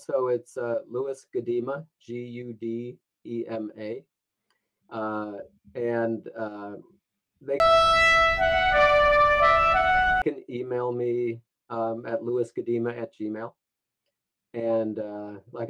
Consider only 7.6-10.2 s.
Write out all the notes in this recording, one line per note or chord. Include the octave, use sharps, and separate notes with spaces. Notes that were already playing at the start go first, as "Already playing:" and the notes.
Already playing: E5
F#5
D5
D5
E5
F#5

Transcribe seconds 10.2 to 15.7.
can email me um, at lewisgudema at gmail. And uh, like